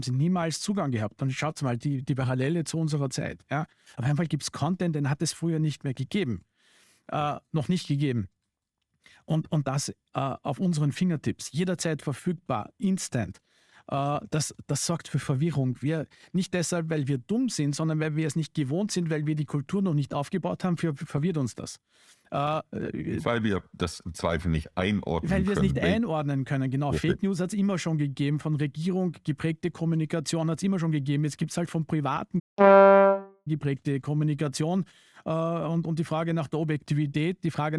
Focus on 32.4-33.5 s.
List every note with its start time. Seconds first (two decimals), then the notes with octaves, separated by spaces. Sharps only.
32.59 G3